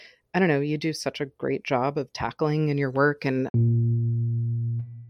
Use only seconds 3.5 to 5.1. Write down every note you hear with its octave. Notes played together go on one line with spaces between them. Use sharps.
A#2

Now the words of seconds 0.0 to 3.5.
i don't know you do such a great job of tackling in your work and